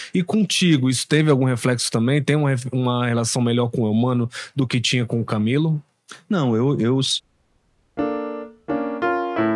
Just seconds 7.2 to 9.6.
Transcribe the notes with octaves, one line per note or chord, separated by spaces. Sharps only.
A#3 D4 A4
A#3 C#4 D4
C#4 F4 A#4
A2 E4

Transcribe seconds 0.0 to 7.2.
E contigo, isso teve algum reflexo também? Tem uma, uma relação melhor com o Humano do que tinha com o Camilo? Não, eu, eu